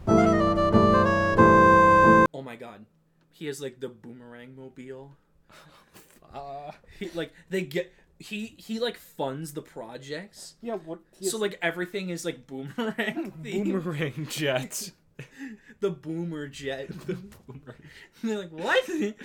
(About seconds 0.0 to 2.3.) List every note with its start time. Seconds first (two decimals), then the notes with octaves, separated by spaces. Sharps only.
0.07 G2 E3 A3 E5
0.17 F5
0.25 E5
0.32 D#5
0.39 D5
0.56 D5
0.72 G2 E3 A3 D5
0.93 C5
1.05 C#5
1.37 G2 E3 A3 C5
2.03 E3 A3